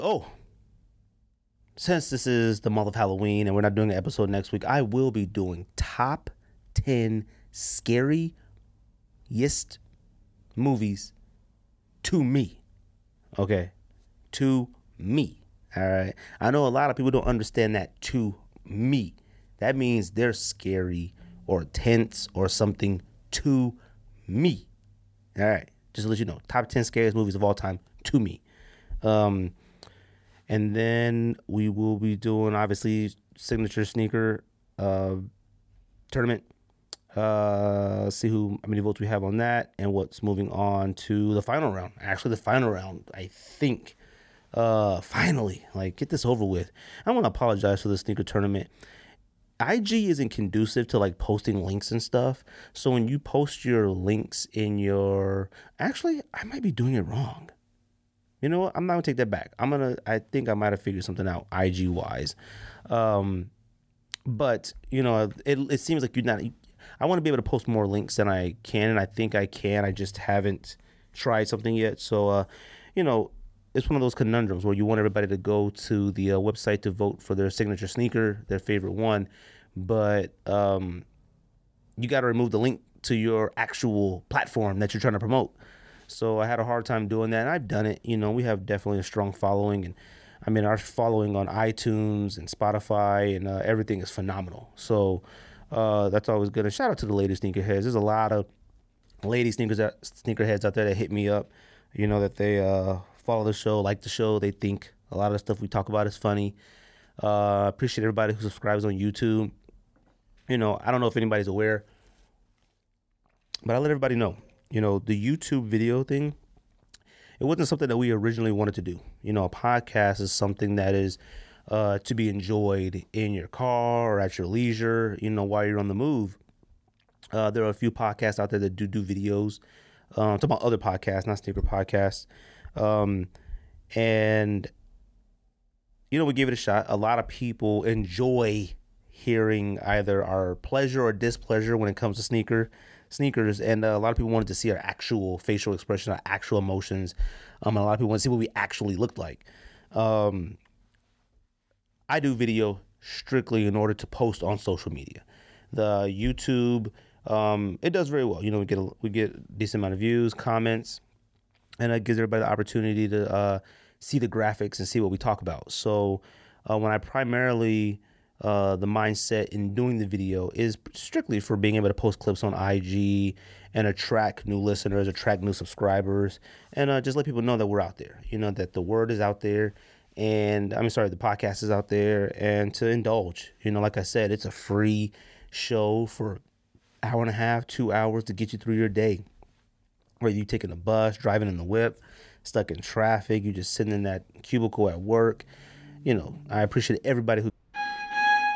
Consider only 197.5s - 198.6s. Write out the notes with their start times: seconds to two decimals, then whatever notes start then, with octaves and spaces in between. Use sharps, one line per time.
197.76 G#5
198.12 G#5